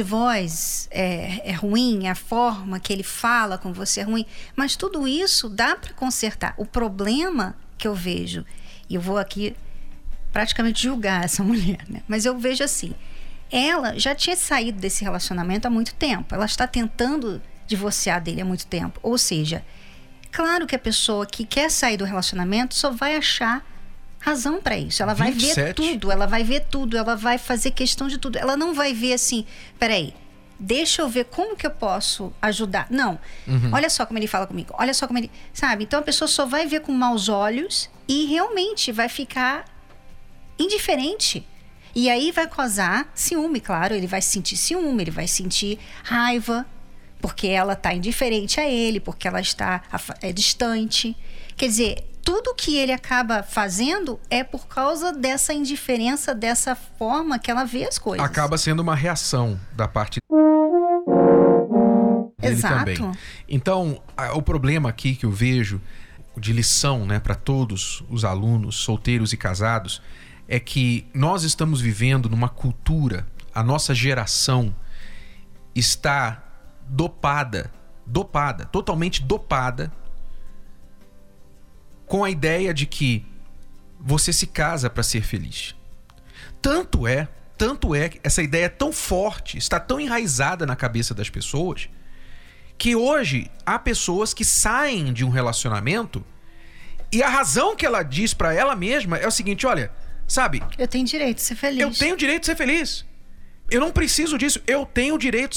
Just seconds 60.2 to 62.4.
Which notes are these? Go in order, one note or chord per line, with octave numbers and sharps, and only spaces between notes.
D#4
F4
D#3 F3 F#3 A#3 C#4 A#4
G3 G#3 A#3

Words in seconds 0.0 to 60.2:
voz é, é ruim, a forma que ele fala com você é ruim, mas tudo isso dá para consertar. O problema que eu vejo, e eu vou aqui praticamente julgar essa mulher, né? Mas eu vejo assim, ela já tinha saído desse relacionamento há muito tempo. Ela está tentando divorciar dele há muito tempo. Ou seja, claro que a pessoa que quer sair do relacionamento só vai achar razão para isso. Ela vai ver 27? tudo, ela vai ver tudo, ela vai fazer questão de tudo. Ela não vai ver assim, peraí, deixa eu ver como que eu posso ajudar. Não. Olha só como ele fala comigo. Olha só como ele. Sabe? Então a pessoa só vai ver com maus olhos e realmente vai ficar indiferente. E aí vai causar ciúme, claro. Ele vai sentir ciúme, ele vai sentir raiva, porque ela está indiferente a ele, porque ela está é, distante. Quer dizer, tudo que ele acaba fazendo é por causa dessa indiferença, dessa forma que ela vê as coisas. acaba sendo uma reação da parte